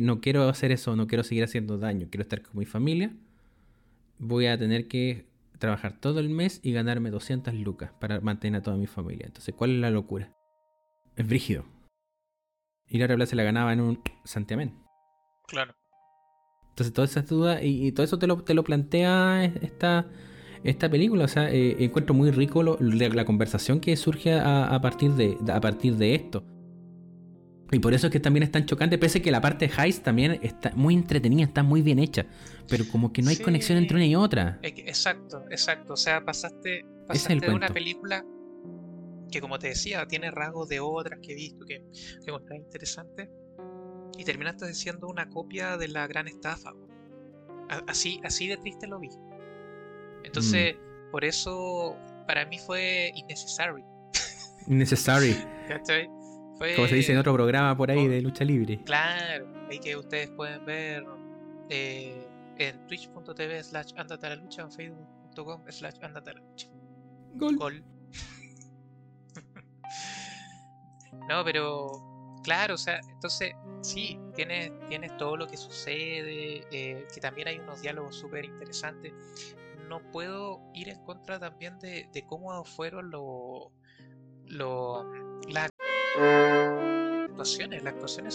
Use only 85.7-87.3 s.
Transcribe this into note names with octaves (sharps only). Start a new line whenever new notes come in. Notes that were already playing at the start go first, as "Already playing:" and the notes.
C5 C#5
D3 C5
E4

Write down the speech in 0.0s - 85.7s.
no quiero hacer eso, no quiero seguir haciendo daño, quiero estar con mi familia, voy a tener que trabajar todo el mes y ganarme 200 lucas para mantener a toda mi familia. Entonces, ¿cuál es la locura? Es brígido. Y la Blas se la ganaba en un santiamén. Claro. Entonces, todas esas dudas y, todo eso te lo, te lo plantea esta, esta película. O sea, eh, encuentro muy rico la conversación que surge a, partir de, a partir de esto. Y por eso es que también es tan chocante, pese a que la parte de Heist también está muy entretenida, está muy bien hecha, pero como que no hay conexión entre una y otra. Exacto, exacto. O sea, pasaste, pasaste de una película que, como te decía, tiene rasgos de otras que he visto que, que encontré interesante y terminaste diciendo una copia de la gran estafa. Así, así de triste lo vi. Entonces, mm. por eso para mí fue innecesario. Innecessary. Como se dice en otro programa por ahí de lucha libre. Claro, ahí que ustedes pueden ver eh, en twitch.tv slash lucha, en facebook.com slash lucha. Gol. Gol. no, pero Claro, o sea, entonces sí, tienes, tienes todo lo que sucede, eh, que también hay unos diálogos súper interesantes. No puedo ir en contra también de, cómo fueron lo, las